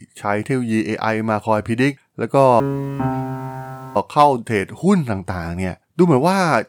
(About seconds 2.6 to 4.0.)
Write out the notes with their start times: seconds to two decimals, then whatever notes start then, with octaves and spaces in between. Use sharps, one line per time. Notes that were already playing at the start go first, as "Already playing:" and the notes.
Already playing: C#3
2.99 C3